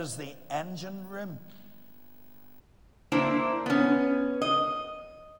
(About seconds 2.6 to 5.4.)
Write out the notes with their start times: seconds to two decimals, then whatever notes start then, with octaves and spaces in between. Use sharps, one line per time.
3.12 A#3 D4 E4 C5
3.66 B3 C#4
4.42 D#5